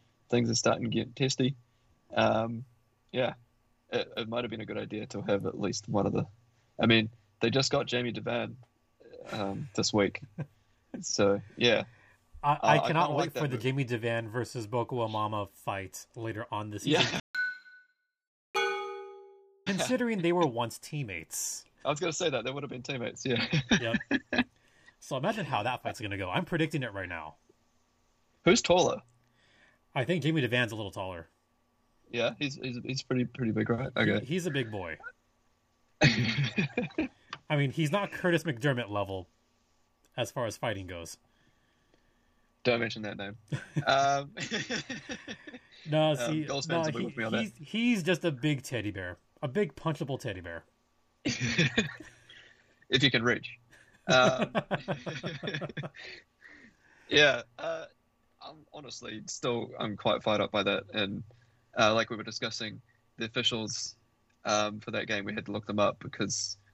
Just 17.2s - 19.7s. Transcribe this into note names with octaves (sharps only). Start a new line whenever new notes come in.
F#6
G4 A#4 G#5 D#6 F#6 C#7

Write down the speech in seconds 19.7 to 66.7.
considering they were once teammates. I was going to say that they would have been teammates. Yeah, Yep. so imagine how that fight's going to go. I'm predicting it right now. Who's taller? I think Jamie Devane's a little taller. Yeah, he's he's, he's pretty pretty big, right? Okay. he's a big boy. I mean, he's not Curtis McDermott level as far as fighting goes. Don't mention that name. Um, No, see, Gulls no, he- he's, he's just a big teddy bear, a big punchable teddy bear. if you can reach. Um, yeah, uh, I'm honestly still I'm quite fired up by that, and uh, like we were discussing, the officials um, for that game we had to look them up because